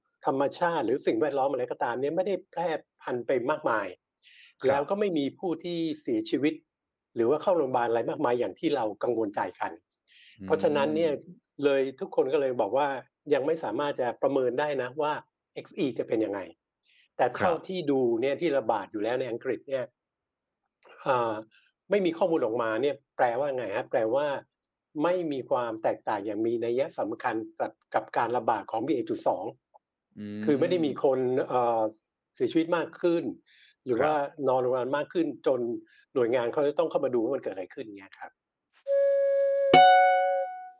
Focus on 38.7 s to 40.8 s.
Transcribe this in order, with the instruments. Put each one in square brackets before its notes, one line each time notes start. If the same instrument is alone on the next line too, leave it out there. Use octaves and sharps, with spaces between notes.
[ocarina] C#5
[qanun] F#5